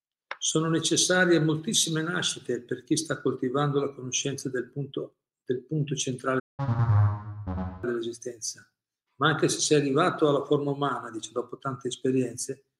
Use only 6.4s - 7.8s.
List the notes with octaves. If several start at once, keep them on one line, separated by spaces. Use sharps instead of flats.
C#3
A#2
A#2
G#2
F#2
F#2